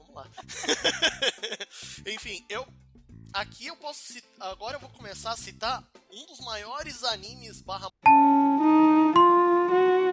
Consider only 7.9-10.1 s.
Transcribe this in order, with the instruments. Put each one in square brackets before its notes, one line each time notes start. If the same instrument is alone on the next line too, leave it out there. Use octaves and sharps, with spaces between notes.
[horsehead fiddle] C#4 [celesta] A5
[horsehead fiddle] D#4
[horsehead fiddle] F4 [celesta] C6
[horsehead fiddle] F#4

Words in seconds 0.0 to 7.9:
Vamos lá. Enfim, eu. Aqui eu posso citar. Agora eu vou começar a citar um dos maiores animes barra